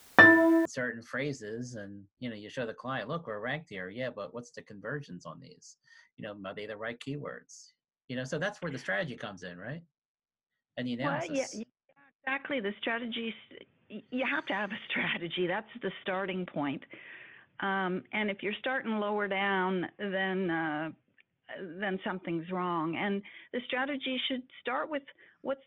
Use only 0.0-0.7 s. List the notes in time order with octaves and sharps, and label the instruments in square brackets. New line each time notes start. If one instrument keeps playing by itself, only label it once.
[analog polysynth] E4 [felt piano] A6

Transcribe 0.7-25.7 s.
certain phrases and you know you show the client look we're ranked here yeah but what's the conversions on these you know are they the right keywords you know so that's where the strategy comes in right and the Well, analysis yeah, yeah, exactly. The strategies, you have to have a strategy. That's the starting point. Um, and if you're starting lower down, then uh, then something's wrong. And the strategy should start with what's